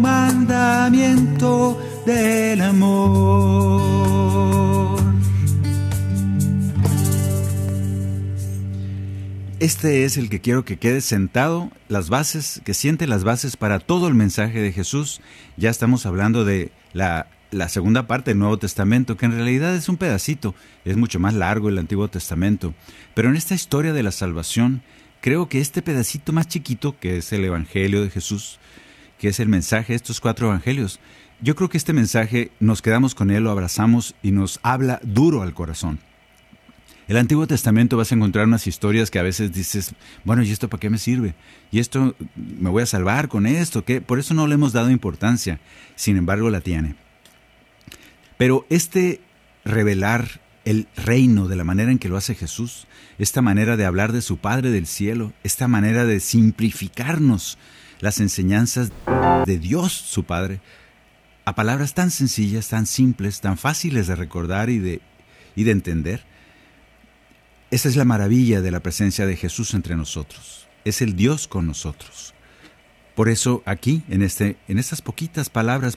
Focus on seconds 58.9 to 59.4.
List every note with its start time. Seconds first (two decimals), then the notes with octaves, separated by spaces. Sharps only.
59.07 F2 C3 F3
59.22 F5 A5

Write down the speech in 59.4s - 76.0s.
de Dios su Padre, a palabras tan sencillas, tan simples, tan fáciles de recordar y de, y de entender, esa es la maravilla de la presencia de Jesús entre nosotros. Es el Dios con nosotros. Por eso aquí, en, este, en estas poquitas palabras,